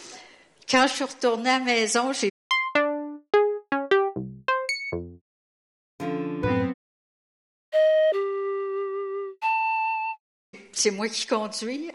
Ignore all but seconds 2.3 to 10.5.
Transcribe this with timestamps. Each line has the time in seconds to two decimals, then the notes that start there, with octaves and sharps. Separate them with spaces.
2.51 C6
2.75 D4
3.34 G#4
3.72 C#4
3.91 G4
4.16 C2
4.48 C5
4.69 C#7
4.92 F2
6.00 D3 F3 C#4
6.43 F#2 A2 B3 C4 B4
7.73 D#5
8.13 G4
9.42 A5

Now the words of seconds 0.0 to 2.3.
Quand je suis retournée à la maison,